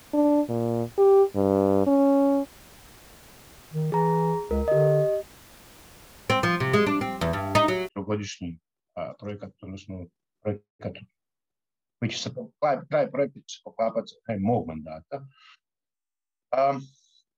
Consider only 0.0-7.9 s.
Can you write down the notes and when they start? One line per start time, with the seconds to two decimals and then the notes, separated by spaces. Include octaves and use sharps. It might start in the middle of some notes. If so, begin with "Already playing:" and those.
0.14 D4
0.49 A#2
0.98 G4
1.36 G2
1.87 C#4
3.73 D#3
3.92 E3 G#4 A#5
4.51 C#2 A#4
4.68 D3 G4 D#5
6.30 C4
6.43 F3
6.60 C3
6.73 G#3
6.86 D4
7.01 C4
7.21 E2
7.33 G2
7.55 D#4
7.68 F#3